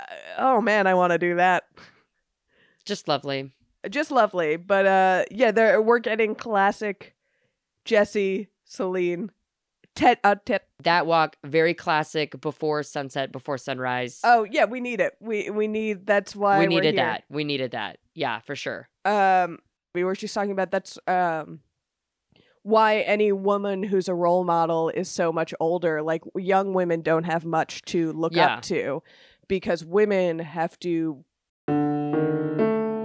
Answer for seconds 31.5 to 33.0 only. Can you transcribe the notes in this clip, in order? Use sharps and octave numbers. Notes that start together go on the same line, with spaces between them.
D3
D#3
A3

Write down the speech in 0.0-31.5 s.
oh man, I want to do that. just lovely. Just lovely, but uh yeah, they're we're getting classic Jesse, Celine, Tet uh, Tet. That walk, very classic. Before sunset, before sunrise. Oh yeah, we need it. We we need that's why we needed that. We needed that. Yeah, for sure. um we were just talking about that's um why any woman who's a role model is so much older like young women don't have much to look Yeah. up to because women have to